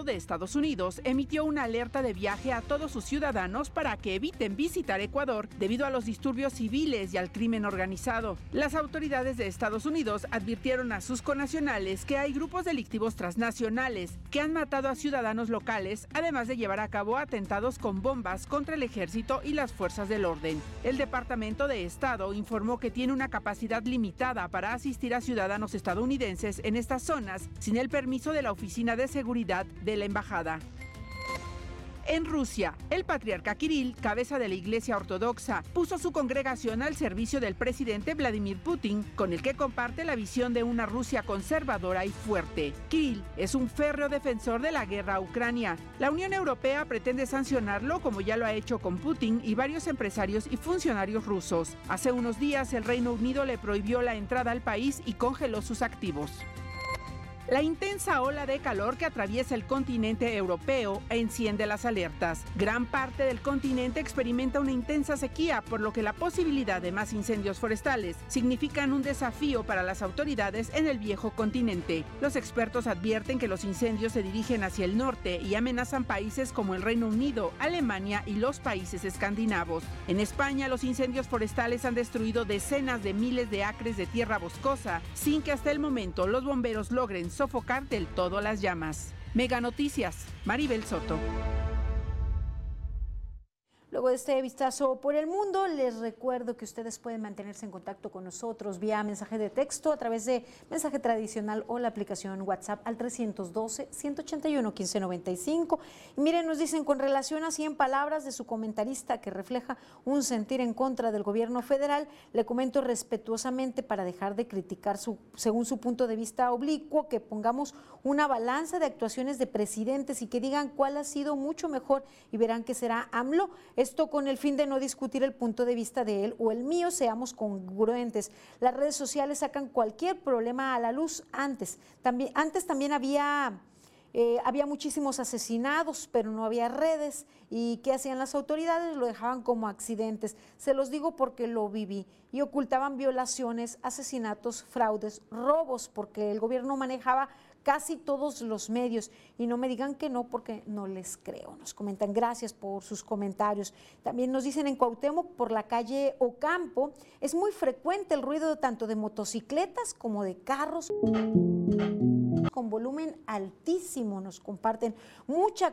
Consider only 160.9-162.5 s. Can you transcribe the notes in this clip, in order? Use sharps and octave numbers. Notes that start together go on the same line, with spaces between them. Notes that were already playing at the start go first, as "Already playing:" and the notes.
Already playing: G#4
A3
F3
G#3
B2
E3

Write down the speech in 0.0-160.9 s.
de Estados Unidos emitió una alerta de viaje a todos sus ciudadanos para que eviten visitar Ecuador debido a los disturbios civiles y al crimen organizado. Las autoridades de Estados Unidos advirtieron a sus conacionales que hay grupos delictivos transnacionales que han matado a ciudadanos locales, además de llevar a cabo atentados con bombas contra el ejército y las fuerzas del orden. El Departamento de Estado informó que tiene una capacidad limitada para asistir a ciudadanos estadounidenses en estas zonas sin el permiso de la Oficina de Seguridad de la Embajada. En Rusia, el patriarca Kirill, cabeza de la Iglesia Ortodoxa, puso su congregación al servicio del presidente Vladimir Putin, con el que comparte la visión de una Rusia conservadora y fuerte. Kirill es un férreo defensor de la guerra a Ucrania. La Unión Europea pretende sancionarlo como ya lo ha hecho con Putin y varios empresarios y funcionarios rusos. Hace unos días el Reino Unido le prohibió la entrada al país y congeló sus activos. La intensa ola de calor que atraviesa el continente europeo enciende las alertas. Gran parte del continente experimenta una intensa sequía, por lo que la posibilidad de más incendios forestales significan un desafío para las autoridades en el viejo continente. Los expertos advierten que los incendios se dirigen hacia el norte y amenazan países como el Reino Unido, Alemania y los países escandinavos. En España, los incendios forestales han destruido decenas de miles de acres de tierra boscosa, sin que hasta el momento los bomberos logren sofocar del todo las llamas. Mega Noticias, Maribel Soto. Luego de este vistazo por el mundo, les recuerdo que ustedes pueden mantenerse en contacto con nosotros vía mensaje de texto a través de mensaje tradicional o la aplicación WhatsApp al 312-181-1595. Y miren, nos dicen con relación a 100 palabras de su comentarista que refleja un sentir en contra del gobierno federal, le comento respetuosamente para dejar de criticar su, según su punto de vista oblicuo, que pongamos una balanza de actuaciones de presidentes y que digan cuál ha sido mucho mejor y verán que será AMLO. Esto con el fin de no discutir el punto de vista de él o el mío, seamos congruentes. Las redes sociales sacan cualquier problema a la luz antes. También, antes también había... Eh, había muchísimos asesinados, pero no había redes. ¿Y qué hacían las autoridades? Lo dejaban como accidentes. Se los digo porque lo viví. Y ocultaban violaciones, asesinatos, fraudes, robos, porque el gobierno manejaba casi todos los medios. Y no me digan que no porque no les creo. Nos comentan, gracias por sus comentarios. También nos dicen en Cuauhtémoc, por la calle Ocampo, es muy frecuente el ruido tanto de motocicletas como de carros